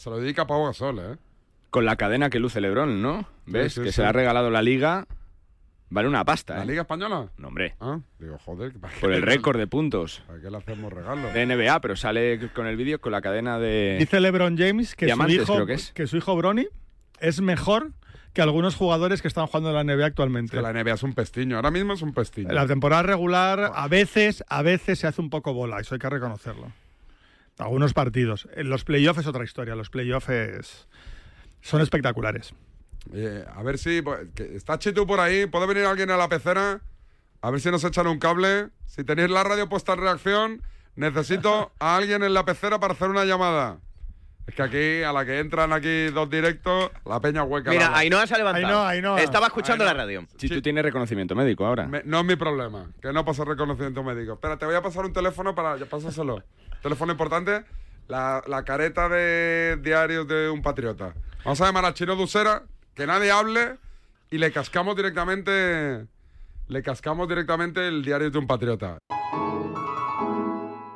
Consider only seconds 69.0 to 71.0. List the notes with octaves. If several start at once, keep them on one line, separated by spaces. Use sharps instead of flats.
G#5 B5
F#2 C#3 E3 A3 D#4 A5 C#6
C#6 E6
B5 D#6
C#6 E6
A5 C#6
A2 G#3 B3 E4 G#5 B5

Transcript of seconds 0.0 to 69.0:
Se lo dedica a Pau Gasol, ¿eh? Con la cadena que luce Lebron, ¿no? ¿Ves? sí, que sí. se le ha regalado la liga. Vale una pasta, ¿La ¿eh? Liga Española? No, hombre. Ah, digo, joder. ¿para qué Por el récord de puntos ¿Para qué le hacemos regalo? de NBA, pero sale con el vídeo con la cadena de... Dice LeBron James que su, hijo, creo que es. que su hijo Bronny es mejor que algunos jugadores que están jugando en la NBA actualmente. Que la NBA es un pestiño. Ahora mismo es un pestiño. La temporada regular a veces, a veces se hace un poco bola, eso hay que reconocerlo. Algunos partidos. En los playoffs es otra historia, los playoffs son espectaculares. Eh, a ver si. pues, está Chitu por ahí. ¿Puede venir alguien a la pecera? A ver si nos echan un cable. Si tenéis la radio puesta en reacción, necesito a alguien en la pecera para hacer una llamada. Es que aquí, a la que entran aquí dos directos, la peña hueca. Mira, Ainhoa se ha levantado. Ainhoa, Ainhoa. Estaba escuchando Ainhoa. la radio. Si tú tienes reconocimiento médico ahora. Me- no es mi problema, que no pasa reconocimiento médico. Espera, te voy a pasar un teléfono para. ya, Pásaselo. teléfono importante. La, la careta de diarios de un patriota. Vamos a llamar al chino Dusera, que nadie hable y le cascamos directamente. Le cascamos directamente el diario de un patriota.